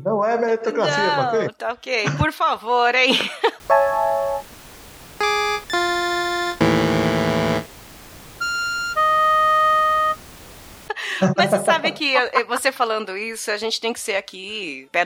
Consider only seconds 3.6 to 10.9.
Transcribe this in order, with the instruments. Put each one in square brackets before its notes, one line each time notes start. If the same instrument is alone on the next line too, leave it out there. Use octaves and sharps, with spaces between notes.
[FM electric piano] C#5 E5 G#5 A5
[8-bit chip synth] G#4 D6
F4 A6
D#2 A2 E3
[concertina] F6
D#5